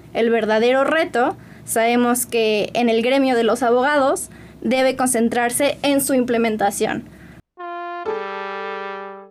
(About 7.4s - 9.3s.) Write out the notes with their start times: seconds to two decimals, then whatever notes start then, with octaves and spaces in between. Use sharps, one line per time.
7.59 F4
8.06 G3 G#4 A4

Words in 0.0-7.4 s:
El verdadero reto, sabemos que en el gremio de los abogados debe concentrarse en su implementación.